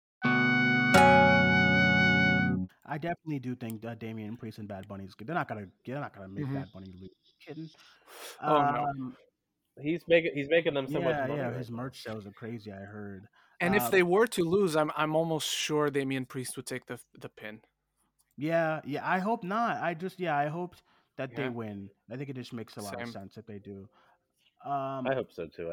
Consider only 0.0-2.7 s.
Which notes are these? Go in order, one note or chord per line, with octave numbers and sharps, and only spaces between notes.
D2 B2 F#5
F#2 C#4 G#5